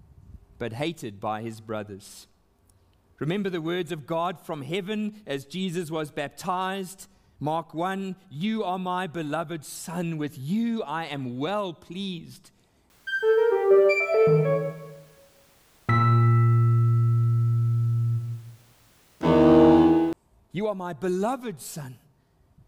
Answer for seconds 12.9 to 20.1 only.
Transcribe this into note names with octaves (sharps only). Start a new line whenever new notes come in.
G6
A4
A#4
G4
D5
D7
E5
A4
D#3
C#5
A#2 E6 B6
E2 D#3 E3